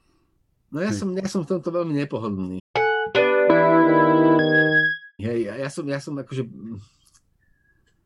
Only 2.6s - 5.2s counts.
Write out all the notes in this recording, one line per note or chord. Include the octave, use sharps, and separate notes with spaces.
A4 F#5 G#5
B3 D4 G4 B4
E3 E4
D#3
G#6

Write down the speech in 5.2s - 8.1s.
Hej. Ja, som, ja som akože